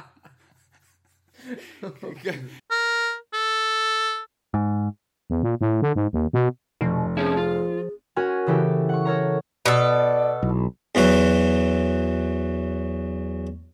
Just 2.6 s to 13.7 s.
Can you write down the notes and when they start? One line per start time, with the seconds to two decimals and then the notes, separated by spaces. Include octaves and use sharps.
2.71 A#4
3.33 A4
4.54 G#2
5.30 E2
5.43 A#2
5.61 A2
5.82 D3
5.96 G#2
6.13 D#2
6.33 B2
6.81 F1 B2
7.17 F3 C4 C#4 E4 G#4
7.37 F4
8.16 C#4 F#4 A#4 G#5
8.47 C#3 E3 G4 A4
8.89 F#5 C#6
9.05 A4 A#4 C#5 A#5
9.66 B2 A4 D5
10.43 B1 E4
10.95 E2 E3 F#3 F#4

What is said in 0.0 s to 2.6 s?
Kar-